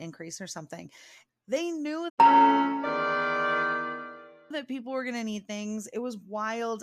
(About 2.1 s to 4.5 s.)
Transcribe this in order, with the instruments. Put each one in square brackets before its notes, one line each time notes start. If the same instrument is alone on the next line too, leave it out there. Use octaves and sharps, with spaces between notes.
[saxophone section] F2 A3 C#4 [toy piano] A#5
[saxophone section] E2 D#3 D5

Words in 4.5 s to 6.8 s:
that people were going to need things it was wild